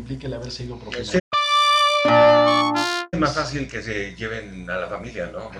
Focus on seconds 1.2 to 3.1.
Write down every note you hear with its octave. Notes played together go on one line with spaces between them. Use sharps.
D5 D6
A#2 D4
C#6
F4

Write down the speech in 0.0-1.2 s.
implica el haberse ido profesional.